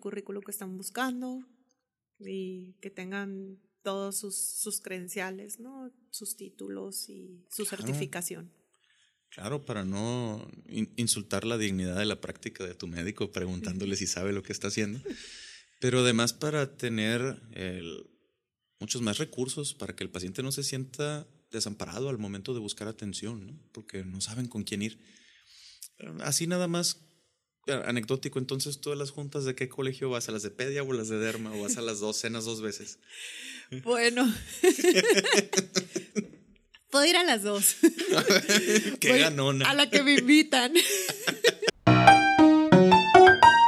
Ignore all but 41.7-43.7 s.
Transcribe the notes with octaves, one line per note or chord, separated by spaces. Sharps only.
B1
G5
D#4
F#3
A5
F#4
G6
A#5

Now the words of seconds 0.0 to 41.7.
currículo que están buscando y que tengan todos sus, sus credenciales, ¿no? Sus títulos y su Claro. certificación. Claro, para no in- insultar la dignidad de la práctica de tu médico preguntándole si sabe lo que está haciendo, pero además para tener el- muchos más recursos para que el paciente no se sienta desamparado al momento de buscar atención, ¿no? porque no saben con quién ir. Así nada más anecdótico, entonces tú a las juntas de qué colegio vas, a las de pedia o las de derma o vas a las dos cenas dos veces. Bueno. Puedo ir a las dos. qué Voy ganona. A la que me invitan.